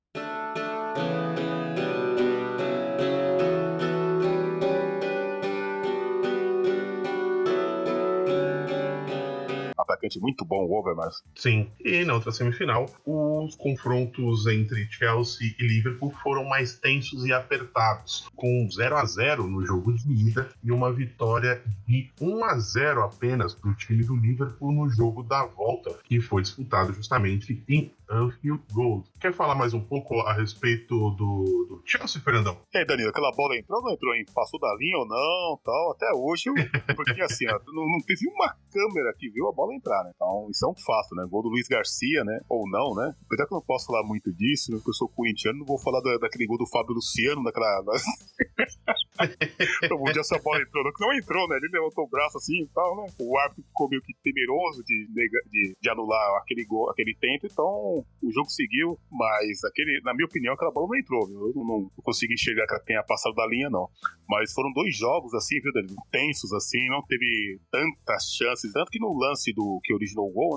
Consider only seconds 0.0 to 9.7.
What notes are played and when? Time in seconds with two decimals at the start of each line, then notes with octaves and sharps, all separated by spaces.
0.15 A3 D4 A4
0.55 A3 D4 A4
0.95 C#3 E3 B3
1.36 C#3 E3 B3
1.76 B2 G3 B3 D4
2.17 B2 G3 B3 D4
2.58 C#3 F#3 C#4 E4
2.99 C#3 F#3 C#4 E4
3.39 E3 B3 F#4 A4
3.79 E3 B3 F#4 A4
4.20 G3 C#4 G4 B4
4.61 G3 C#4 G4 B4
5.01 G3 D4 G4 B4
5.42 G3 D4 G4 B4
5.83 G3 B3 F#4
6.23 G3 B3 F#4
6.64 G3 D4 F#4
7.04 G3 D4 F#4
7.46 F#3 B3 E4 A4
7.86 F#3 B3 E4 A4
8.26 D3 G3 C#4
8.67 D3 G3 C#4
9.07 C#3 G3 B3
9.48 C#3 G3 B3